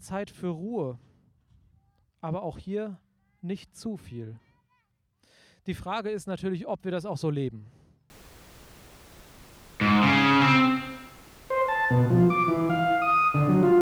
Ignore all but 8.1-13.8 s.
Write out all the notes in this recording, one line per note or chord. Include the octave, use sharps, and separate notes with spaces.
G#2
C#3
C4
C5
A5
B2
F3
D6
E3
F5
D#6
D3
F#3
F4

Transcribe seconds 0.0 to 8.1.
Zeit für Ruhe, aber auch hier nicht zu viel. Die Frage ist natürlich, ob wir das auch so leben.